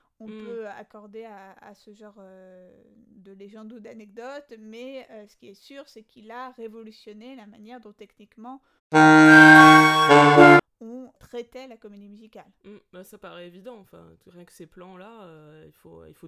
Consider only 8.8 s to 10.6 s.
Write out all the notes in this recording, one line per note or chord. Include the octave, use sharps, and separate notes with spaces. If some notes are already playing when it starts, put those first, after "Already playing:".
D#3
G6
C#6
D3
D3 F4